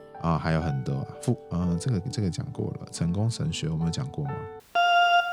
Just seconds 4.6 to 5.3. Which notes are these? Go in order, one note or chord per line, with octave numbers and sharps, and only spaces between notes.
F5